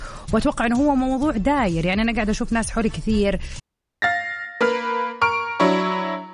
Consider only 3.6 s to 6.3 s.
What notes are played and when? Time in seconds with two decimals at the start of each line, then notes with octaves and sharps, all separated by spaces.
4.02 F5 A6 A#6
4.61 A#3 B4 B5 F6
5.21 A#4 C#6 F6 D7
5.60 F#3 D4 E4 C#5